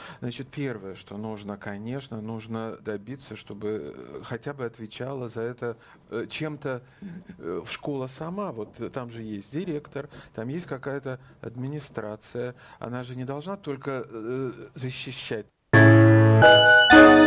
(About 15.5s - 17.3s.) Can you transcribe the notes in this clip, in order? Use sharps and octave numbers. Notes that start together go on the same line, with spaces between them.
A2 C#3 E4 C#6 G#6 A6
B4 D#5 G#5 F#6
G1 D#4 G#4 C#5 F#5 D#6 A6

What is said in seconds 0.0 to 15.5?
Значит, первое, что нужно, конечно, нужно добиться, чтобы э, хотя бы отвечала за это э, чем-то школа сама. Вот там же есть директор, там есть какая-то администрация. Она же не должна только защищать